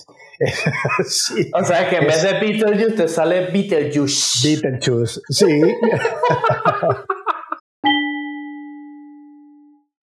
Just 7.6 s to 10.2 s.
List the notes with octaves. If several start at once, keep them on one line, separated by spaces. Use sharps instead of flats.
D4 G#5 B6 G7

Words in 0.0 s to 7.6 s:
sí. O sea, que en vez de Beetlejuice te sale Beetlejuice. Beetlejuice, sí.